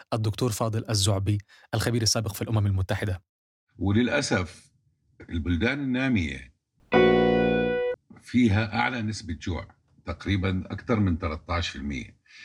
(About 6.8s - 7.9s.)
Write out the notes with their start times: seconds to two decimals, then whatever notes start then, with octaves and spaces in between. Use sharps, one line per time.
6.94 A#1 F#4 B4 F#5